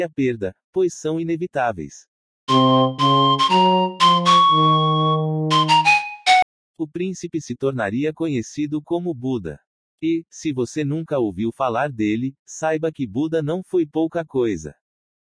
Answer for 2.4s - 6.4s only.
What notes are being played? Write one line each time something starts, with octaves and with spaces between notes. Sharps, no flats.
C3 C6
C#3 C6
C6
F#3 A#5
F3 C6
C#6
D#3
C6
A#5
G#5
F#5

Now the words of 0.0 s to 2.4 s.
e à perda, pois são inevitáveis.